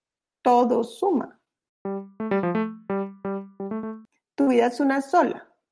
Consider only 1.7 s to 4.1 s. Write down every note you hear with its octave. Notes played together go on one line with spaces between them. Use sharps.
G3
A3
G3
F3
A3
G3
G3
G3
A3
A3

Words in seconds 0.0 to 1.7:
todo suma.